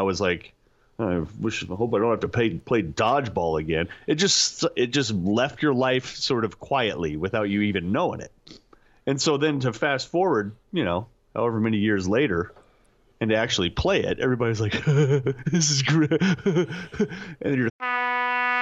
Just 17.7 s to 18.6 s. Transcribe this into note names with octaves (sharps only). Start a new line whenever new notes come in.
B3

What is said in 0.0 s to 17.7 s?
was like, oh, I wish, I hope I don't have to play play dodgeball again. It just it just left your life sort of quietly without you even knowing it. And so then to fast forward, you know, however many years later, and to actually play it, everybody's like, "This is great," and you're